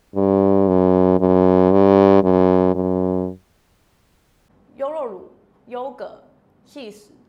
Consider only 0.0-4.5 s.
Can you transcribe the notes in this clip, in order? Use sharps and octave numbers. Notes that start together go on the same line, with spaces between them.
G2
F#2
F#2
G2
F#2
F#2